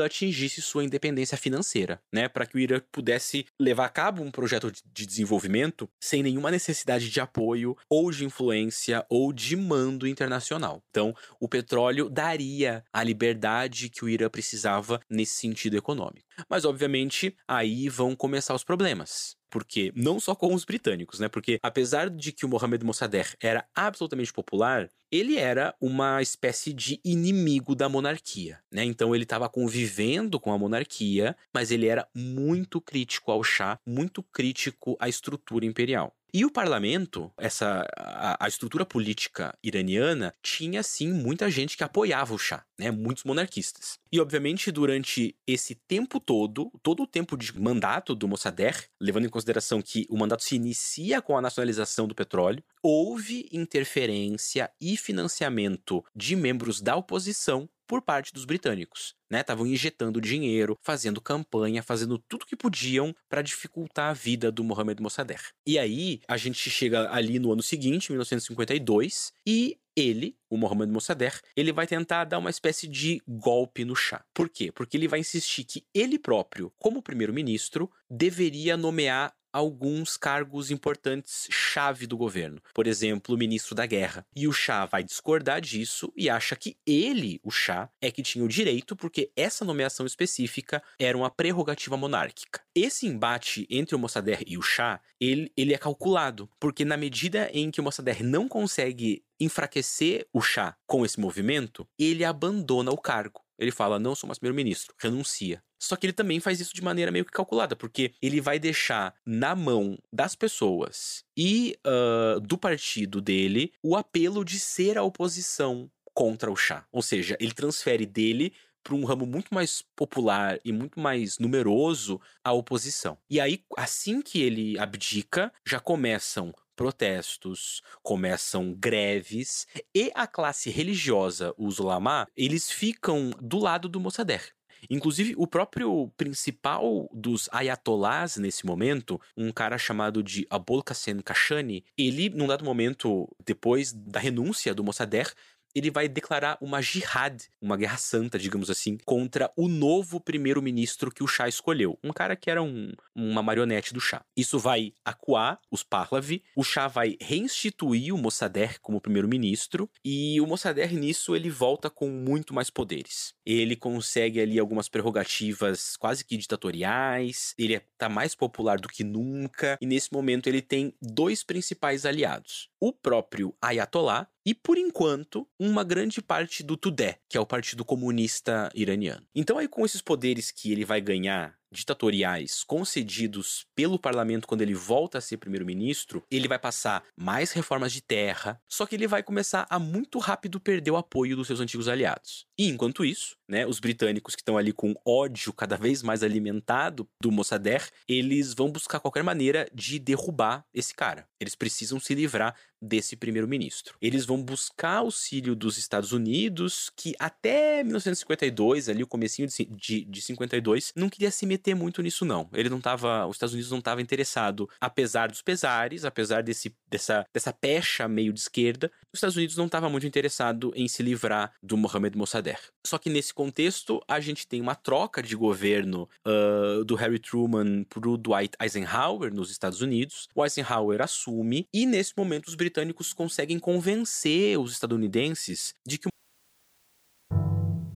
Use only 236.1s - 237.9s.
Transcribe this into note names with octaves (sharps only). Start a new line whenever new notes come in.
G2 D3 E3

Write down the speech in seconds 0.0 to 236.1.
atingisse sua independência financeira, né? Para que o Irã pudesse levar a cabo um projeto de desenvolvimento sem nenhuma necessidade de apoio ou de influência ou de mando internacional. Então, o petróleo daria a liberdade que o Irã precisava nesse sentido econômico. Mas obviamente, aí vão começar os problemas. Porque não só com os britânicos, né? Porque apesar de que o Mohamed Mossadegh era absolutamente popular, ele era uma espécie de inimigo da monarquia, né? Então ele estava convivendo com a monarquia, mas ele era muito crítico ao chá, muito crítico à estrutura imperial. E o parlamento, essa a, a, estrutura política iraniana, tinha sim muita gente que apoiava o chá, né? Muitos monarquistas. E obviamente durante esse tempo todo, todo o tempo de mandato do Mossadegh, levando em consideração que o mandato se inicia com a nacionalização do petróleo, houve interferência e financiamento de membros da oposição por parte dos britânicos. Estavam né? injetando dinheiro, fazendo campanha, fazendo tudo que podiam para dificultar a vida do Mohamed Mossadegh. E aí a gente chega ali no ano seguinte, 1952, e ele, o Mohamed Mossadegh, ele vai tentar dar uma espécie de golpe no chá. Por quê? Porque ele vai insistir que ele próprio, como primeiro-ministro, deveria nomear alguns cargos importantes chave do governo. Por exemplo, o ministro da guerra. E o Shah vai discordar disso e acha que ele, o Shah, é que tinha o direito porque essa nomeação específica era uma prerrogativa monárquica. Esse embate entre o Mossadegh e o Shah, ele, ele é calculado, porque na medida em que o Mossadegh não consegue enfraquecer o Shah com esse movimento, ele abandona o cargo. Ele fala: não sou mais primeiro-ministro, renuncia. Só que ele também faz isso de maneira meio que calculada, porque ele vai deixar na mão das pessoas e uh, do partido dele o apelo de ser a oposição contra o chá. Ou seja, ele transfere dele para um ramo muito mais popular e muito mais numeroso a oposição. E aí, assim que ele abdica, já começam protestos, começam greves e a classe religiosa, os ulama, eles ficam do lado do Mossadegh. Inclusive, o próprio principal dos ayatolás nesse momento, um cara chamado de Abul Qasim Kashani, ele, num dado momento, depois da renúncia do Mossadegh, ele vai declarar uma jihad, uma guerra santa, digamos assim, contra o novo primeiro-ministro que o Shah escolheu. Um cara que era um, uma marionete do Shah. Isso vai acuar os Pahlavi, o Shah vai reinstituir o Mossadegh como primeiro-ministro, e o Mossadegh nisso ele volta com muito mais poderes. Ele consegue ali algumas prerrogativas quase que ditatoriais, ele está mais popular do que nunca, e nesse momento ele tem dois principais aliados. O próprio Ayatollah, e, por enquanto, uma grande parte do Tudeh, que é o Partido Comunista Iraniano. Então, aí, com esses poderes que ele vai ganhar ditatoriais concedidos pelo parlamento quando ele volta a ser primeiro-ministro, ele vai passar mais reformas de terra, só que ele vai começar a muito rápido perder o apoio dos seus antigos aliados. E enquanto isso, né, os britânicos que estão ali com ódio cada vez mais alimentado do Mossadegh, eles vão buscar qualquer maneira de derrubar esse cara. Eles precisam se livrar desse primeiro-ministro. Eles vão buscar auxílio dos Estados Unidos, que até 1952, ali o comecinho de, de, de 52, não queria se meter muito nisso não. Ele não tava, os Estados Unidos não estava interessado, apesar dos pesares, apesar desse, dessa, dessa pecha meio de esquerda, os Estados Unidos não estava muito interessado em se livrar do Mohamed Mossadegh. Só que nesse contexto, a gente tem uma troca de governo uh, do Harry Truman pro Dwight Eisenhower nos Estados Unidos. O Eisenhower assume e nesse momento os britânicos conseguem convencer os estadunidenses de que o